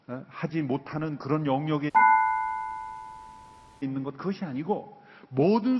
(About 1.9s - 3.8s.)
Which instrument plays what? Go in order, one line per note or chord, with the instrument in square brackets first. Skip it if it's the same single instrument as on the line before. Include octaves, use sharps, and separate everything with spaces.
[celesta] A5 B5 F#6 C7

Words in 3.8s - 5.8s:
있는 것 그것이 아니고 모든